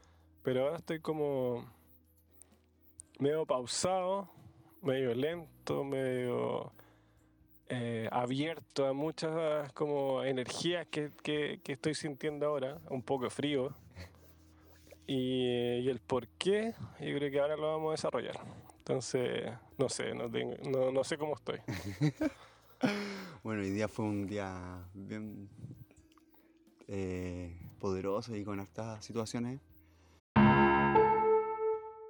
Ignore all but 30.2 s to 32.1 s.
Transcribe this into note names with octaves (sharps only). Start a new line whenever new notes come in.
C#2
A4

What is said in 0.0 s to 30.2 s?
Pero ahora estoy como medio pausado, medio lento, medio eh, abierto a muchas como energías que estoy sintiendo ahora, un poco frío. Y, y el por qué, yo creo que ahora lo vamos a desarrollar. Entonces, no sé, no, tengo- no, no sé cómo estoy. Bueno, hoy día fue un día bien eh, poderoso y con estas situaciones.